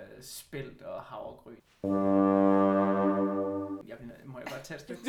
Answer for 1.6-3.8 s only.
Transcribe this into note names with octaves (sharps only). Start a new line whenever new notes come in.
G2 D4